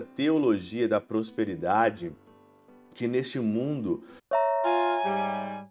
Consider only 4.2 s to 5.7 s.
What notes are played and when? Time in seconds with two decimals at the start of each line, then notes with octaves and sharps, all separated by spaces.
4.31 C#5 E5 A#5
4.65 F4 G#5
5.05 G#2 G3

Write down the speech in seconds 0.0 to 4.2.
teologia da prosperidade, que neste mundo,